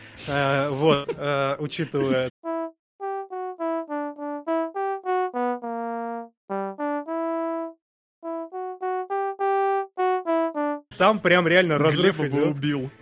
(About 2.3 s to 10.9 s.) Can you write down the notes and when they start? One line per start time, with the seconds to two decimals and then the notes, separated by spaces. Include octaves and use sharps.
2.45 E4
3.02 G4
3.31 F#4
3.60 E4
3.89 D4
4.18 D4
4.47 E4
4.75 G4
5.05 F#4
5.34 B3
5.63 A#3
6.50 G3
6.79 D4
7.08 E4
8.23 E4
8.53 F#4
8.81 F#4
9.10 G4
9.40 G4
9.98 F#4
10.27 E4
10.55 D4